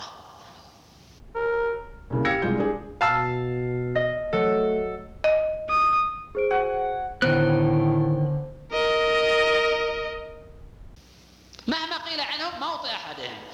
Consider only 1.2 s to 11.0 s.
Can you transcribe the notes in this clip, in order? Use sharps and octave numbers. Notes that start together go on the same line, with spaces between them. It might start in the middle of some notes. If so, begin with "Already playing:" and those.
A#4
C2 C#3 A#3
G4 F5 E6 G#6 A#6 C#7
C2 G3 G#3 F4 G6
D4 G#4
B2 F5 A5 E6
D#5
F#3 A3 A4
D#5
D#6
G#4 C5 D7
F#4 F#5 G#5
A2 D3 D#3 B3 C5 F#6
A#4 D#5